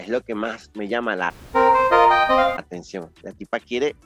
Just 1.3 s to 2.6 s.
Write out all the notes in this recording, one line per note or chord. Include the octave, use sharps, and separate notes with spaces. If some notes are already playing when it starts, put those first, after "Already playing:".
C4 A#4
C5
F4 A#4 D#5
D#5 G5
C4 D#5
F5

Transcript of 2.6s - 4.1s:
atención. La tipa quiere